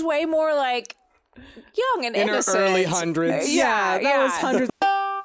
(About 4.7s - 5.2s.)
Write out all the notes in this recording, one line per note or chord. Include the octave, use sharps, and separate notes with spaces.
G4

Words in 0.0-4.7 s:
way more like young and In her innocent. early hundreds. Yeah, that yeah. was hundreds